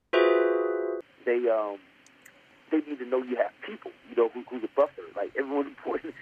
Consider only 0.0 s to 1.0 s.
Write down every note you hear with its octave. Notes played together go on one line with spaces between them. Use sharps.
F4 F#4 G#4 B4 C5 E5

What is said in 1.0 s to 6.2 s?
they um, they need to know you have people, you know, who, who's a buffer. Like everyone's important.